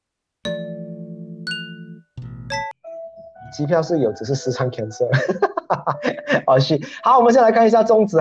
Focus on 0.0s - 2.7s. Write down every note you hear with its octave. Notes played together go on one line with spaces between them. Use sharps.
E3 F3 A3 D5
F#6 F7
A1 B2
C#5 A5 B6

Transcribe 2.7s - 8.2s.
机票是有，只是时常 cancel。好 是，好，我们先来看一下中指。